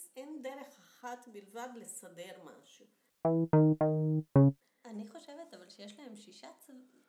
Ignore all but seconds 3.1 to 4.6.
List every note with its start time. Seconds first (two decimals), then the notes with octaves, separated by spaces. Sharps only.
3.25 E3
3.53 D#3
3.81 D#3
4.36 C#3